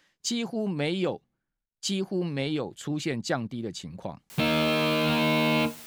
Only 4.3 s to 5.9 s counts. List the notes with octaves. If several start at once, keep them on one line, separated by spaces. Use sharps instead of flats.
A#3 D#4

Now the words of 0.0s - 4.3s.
几乎没有，几乎没有出现降低的情况。